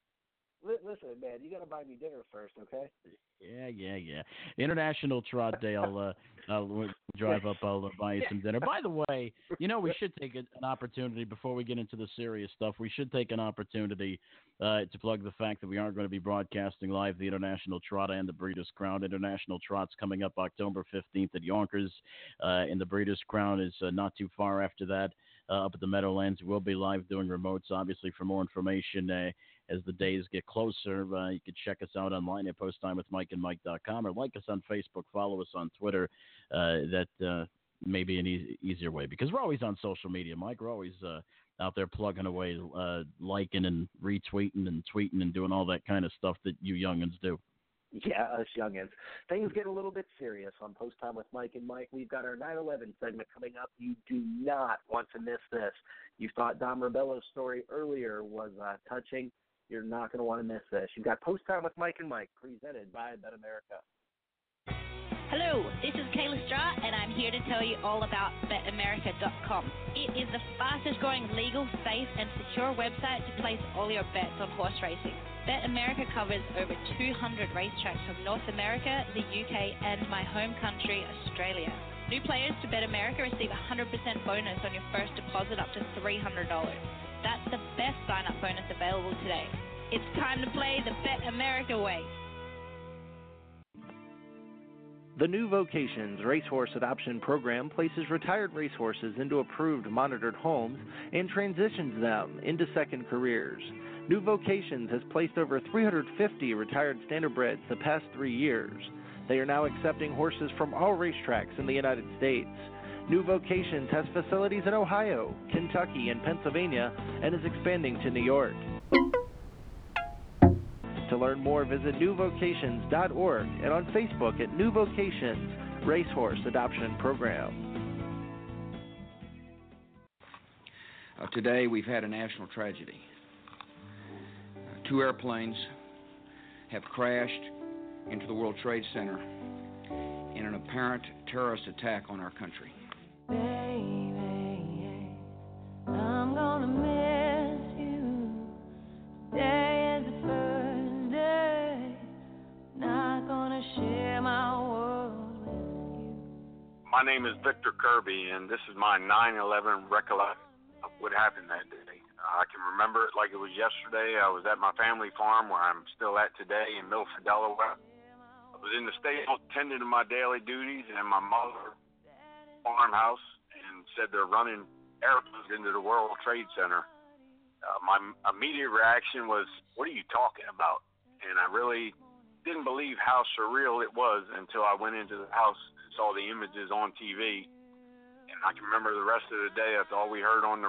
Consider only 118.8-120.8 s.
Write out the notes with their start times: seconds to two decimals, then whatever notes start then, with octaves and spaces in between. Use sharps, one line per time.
118.92 C4 C#4 F4 B5 C6
119.14 B4
119.96 F5 G#5
120.42 F#2 B2 F#3 C#4 F4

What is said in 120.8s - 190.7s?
To learn more, visit newvocations.org and on Facebook at New Vocations Racehorse Adoption Program. Uh, today we've had a national tragedy. Uh, two airplanes have crashed into the World Trade Center in an apparent terrorist attack on our country. Baby, my name is Victor Kirby, and this is my 9/11 recollection of what happened that day. I can remember it like it was yesterday. I was at my family farm, where I'm still at today in Milford, Delaware. I was in the stable tending to my daily duties, and my mother farmhouse and said they're running airplanes into the World Trade Center. Uh, my immediate reaction was, "What are you talking about?" And I really didn't believe how surreal it was until I went into the house saw the images on TV. And I can remember the rest of the day, that's all we heard on the